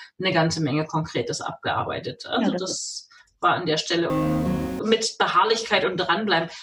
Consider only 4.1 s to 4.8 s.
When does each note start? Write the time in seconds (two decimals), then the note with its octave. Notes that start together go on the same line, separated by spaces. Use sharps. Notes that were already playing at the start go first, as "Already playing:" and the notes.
Already playing: D#3 C4
4.22 D#2
4.45 F#3